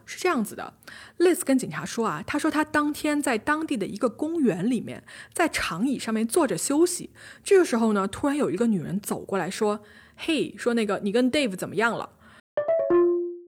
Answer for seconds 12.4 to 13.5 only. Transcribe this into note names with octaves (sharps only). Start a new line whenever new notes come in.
D5
E5
C#5
F4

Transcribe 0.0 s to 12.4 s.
是这样子的，Liz 跟警察说啊，他说他当天在当地的一个公园里面，在长椅上面坐着休息。这个时候呢，突然有一个女人走过来说：“嘿，说那个你跟 Dave 怎么样了？”